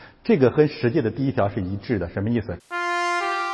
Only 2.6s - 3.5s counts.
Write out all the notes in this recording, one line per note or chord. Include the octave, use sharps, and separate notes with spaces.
F4
G4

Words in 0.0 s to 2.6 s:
这个和十诫的第一条是一致的，什么意思？